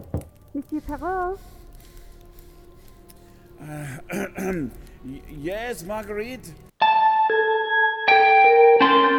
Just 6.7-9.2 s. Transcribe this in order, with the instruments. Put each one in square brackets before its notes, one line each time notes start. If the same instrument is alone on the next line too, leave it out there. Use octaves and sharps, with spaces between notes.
[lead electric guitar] A5
[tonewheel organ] A4 G#6
[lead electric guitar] G5
[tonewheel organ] A#4
[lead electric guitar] C#4 C6 [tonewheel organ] G6 A6